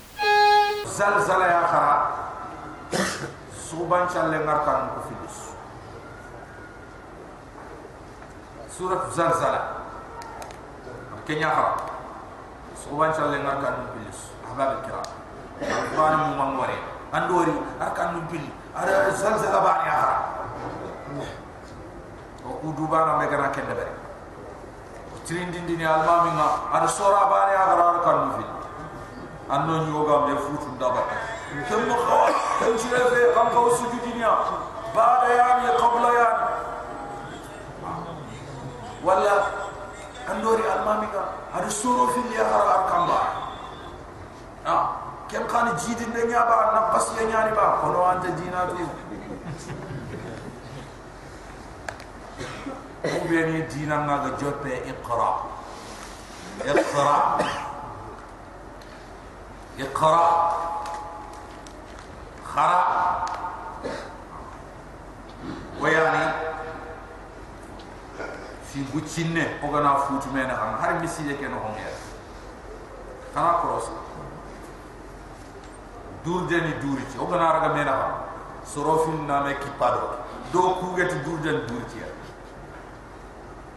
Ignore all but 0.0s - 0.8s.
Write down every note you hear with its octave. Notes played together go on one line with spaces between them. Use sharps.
G#4 G#5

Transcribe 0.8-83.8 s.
zalzala ya khara suban challe ngar kan ko filis suratu zalzala kenya khara suban challe ngar kan ko filis ahbab kiram alquran mu mangware andori arkan nu bil ada zalzala ba ya khara o kudu bana me gana kende bari tirindindi ni almami nga ada sora ba ya khara arkan nu filis anno nyoga me futu ndaba kem mo khawa kem ci refe kam ko sujudi niya baada yani yani wala andori almami ga hadu suru fil yahara akamba ah ha, kem kan jidin de nya ba na pas ye nya ni ba ko no dina ti ko ni dina nga ga jotte iqra. Iqra. Iqra. Khara. si buccinne gana futu mena han har mi sije ken hon ya kala cross durde ni duri ci o gana raga mena han sorofin na me ki pado do ku get durde ni duri ci